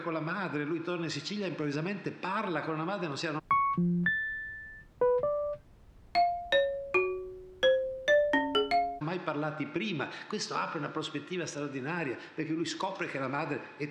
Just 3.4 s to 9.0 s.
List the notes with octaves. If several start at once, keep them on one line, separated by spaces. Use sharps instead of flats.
C#6
F3
A6
B4
D5
F5
C#5
F#4
C5
D5
C#4
G#4
F5